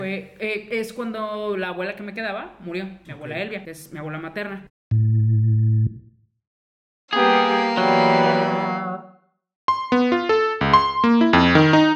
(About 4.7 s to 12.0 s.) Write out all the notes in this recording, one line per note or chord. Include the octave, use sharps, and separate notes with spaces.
A2
G3 A#3 B3 G4 G#4 F5
E3 F#3 G3 B3
C6
B3
F4
A4
C#2
C6
A#3
E4
F2
D#3
D#4